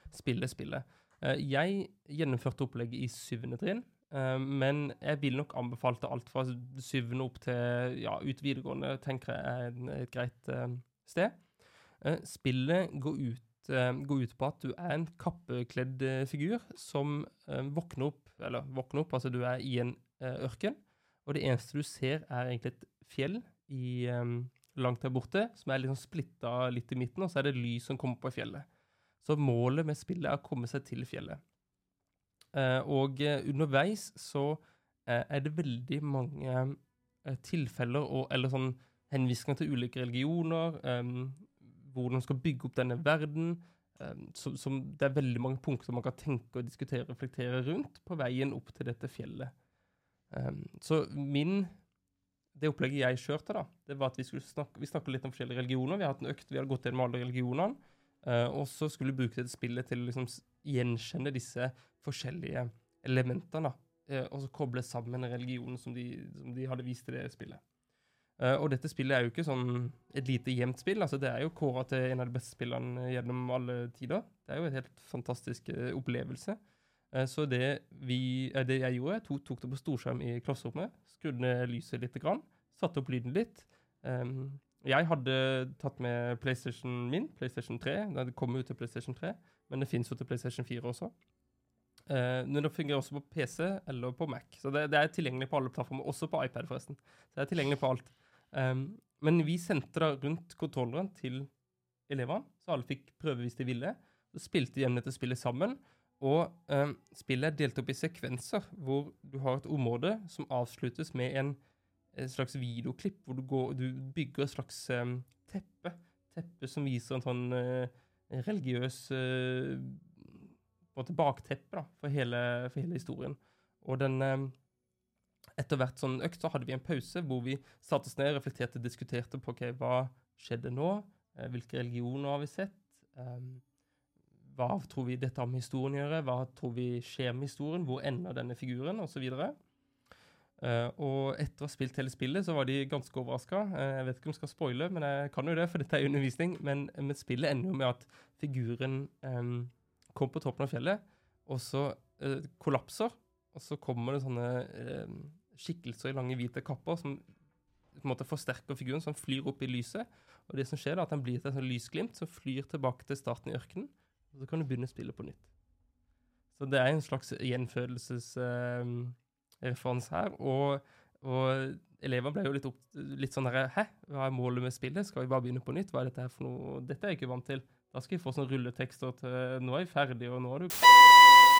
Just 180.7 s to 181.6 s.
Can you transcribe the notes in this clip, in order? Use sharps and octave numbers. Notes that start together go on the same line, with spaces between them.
B5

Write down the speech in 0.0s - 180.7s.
spille spillet. Eh, jeg gjennomførte opplegget i syvende trinn. Eh, men jeg vil nok anbefale alt fra syvende opp til ja, ut videregående, tenker jeg er et greit eh, sted. Eh, spillet går ut, eh, går ut på at du er en kappekledd eh, figur som eh, våkner opp, eller våkner opp, altså du er i en eh, ørken, og det eneste du ser er egentlig et fjell i, eh, langt der borte, som er liksom splitta litt i midten, og så er det lys som kommer på fjellet. Så målet med spillet er å komme seg til fjellet. Eh, og eh, underveis så eh, er det veldig mange eh, tilfeller og, eller sånn henvisninger til ulike religioner, um, hvordan man skal bygge opp denne verden. Som, som det er veldig mange punkter man kan tenke og diskutere og reflektere rundt på veien opp til dette fjellet. Um, så min det opplegget jeg kjørte, da, det var at vi skulle snakke, vi snakket litt om forskjellige religioner. Vi hatt en økt, vi hadde gått gjennom alle religionene. Uh, og så skulle vi bruke dette spillet til å liksom gjenkjenne disse forskjellige elementene. eh, og så koble sammen religionen som de, som de hadde vist i det spillet. Eh, og dette spillet er jo ikke sånn et lite jevnt spill. altså Det er jo kåra til en av de beste spillene gjennom alle tider. Det er jo en helt fantastisk eh, opplevelse. Eh, så det, vi, det jeg gjorde, tok, tok det på storskjerm i klasserommet, skrudde ned lyset litt, grann, satte opp lyden litt. Um, jeg hadde tatt med PlayStation min, PlayStation 3. Den kom ut til PlayStation 3, men det fins jo til PlayStation 4 også. Uh, men det fungerer også på PC eller på Mac. Så det, det er tilgjengelig på alle plattformer, også på iPad, forresten. Så det er tilgjengelig på alt. Um, men vi sendte da rundt kontrolleren til elevene, så alle fikk prøve hvis de ville. Så spilte de gjennom dette spillet sammen. Og um, spillet er delt opp i sekvenser, hvor du har et område som avsluttes med en, en slags videoklipp, hvor du, går, du bygger et slags um, teppe. Teppe som viser en sånn uh, religiøs uh, bakteppe da, for hele, for hele historien. Og den Etter hvert sånn økt så hadde vi en pause hvor vi satte oss ned, reflekterte, diskuterte på okay, hva skjedde nå, Eh, hvilke religioner har vi sett, um, hva tror vi dette har med historien å gjøre, hva tror vi skjer med historien, hvor ender denne figuren, osv. Uh, og etter å ha spilt hele spillet, så var de ganske overraska. jeg vet ikke om jeg skal spoile, men jeg kan jo det, for dette er undervisning. Men, men spillet ender jo med at figuren um, kommer på toppen av fjellet, og så kollapser. Og så kommer det sånne uh, skikkelser i lange, hvite kapper som på en måte forsterker figuren, som flyr opp i lyset. Og det som skjer, er at han blir til et sånt lysglimt som flyr tilbake til starten i ørkenen. Og så kan du begynne å spille på nytt. Så det er en slags gjenfødelsesreferanse her. Og, og elevene ble jo litt, opp, litt sånn herre Hæ, hva er målet med spillet? Skal vi bare begynne på nytt? Hva er dette her for noe? Dette er jeg ikke vant til. Da skal vi få sånne rulletekster til Nå er vi ferdig, og nå har du